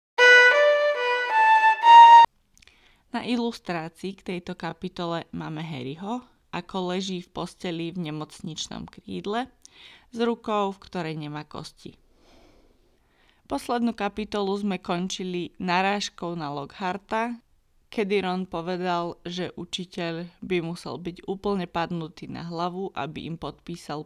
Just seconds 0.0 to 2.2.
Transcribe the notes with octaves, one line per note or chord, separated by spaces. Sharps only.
B4
D5
B4
A5
A#5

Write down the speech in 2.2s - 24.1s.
Na ilustrácii k tejto kapitole máme Harryho, ako leží v posteli v nemocničnom krídle s rukou, v ktorej nemá kosti. Poslednú kapitolu sme končili narážkou na Lockharta, kedy Ron povedal, že učiteľ by musel byť úplne padnutý na hlavu, aby im podpísal